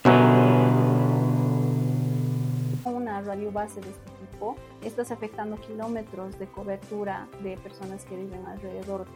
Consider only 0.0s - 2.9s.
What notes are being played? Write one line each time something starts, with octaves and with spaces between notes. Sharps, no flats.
A1 F#2 B2 D3 F#3 B3 B4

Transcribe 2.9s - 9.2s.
una radiobase de este tipo, estás afectando kilómetros de cobertura de personas que viven alrededor